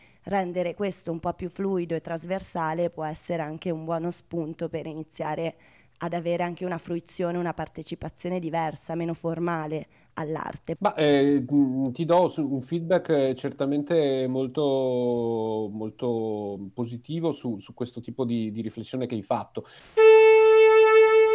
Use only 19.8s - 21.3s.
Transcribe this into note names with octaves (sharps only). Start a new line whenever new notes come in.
A4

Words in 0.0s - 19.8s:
rendere questo un po' più fluido e trasversale può essere anche un buono spunto per iniziare ad avere anche una fruizione, una partecipazione diversa, meno formale all'arte. Ma, eh, ti do un feedback eh, certamente molto, molto positivo su, su, questo tipo di, di, riflessione che hai fatto.